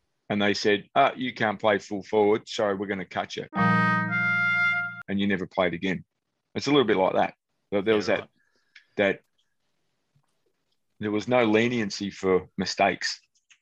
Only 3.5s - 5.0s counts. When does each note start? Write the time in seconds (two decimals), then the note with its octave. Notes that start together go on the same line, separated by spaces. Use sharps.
3.56 A#2 F3 G3 D#4
4.11 F5